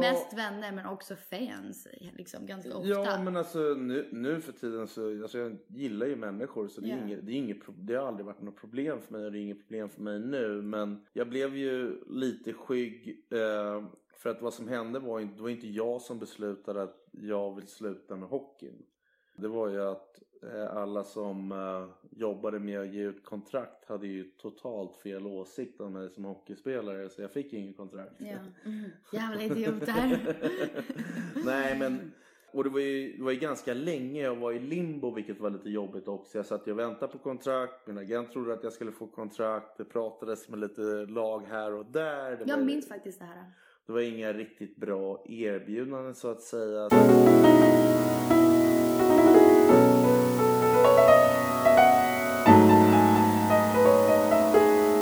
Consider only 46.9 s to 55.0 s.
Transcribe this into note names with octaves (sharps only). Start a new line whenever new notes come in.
B2 G#3 C#4 A4
F#4
E4
D#4
D#4
E4
F#4
D#4
E4
F#4
G#4
B2 F#3 C#4 A4
B4
A4
A4
B4
C#5
E5
D#5
E5
F#5
G#2 F#3 A3 A5
A5
G#5
A5
D#5
B4
C#5
D#5
E5
G#4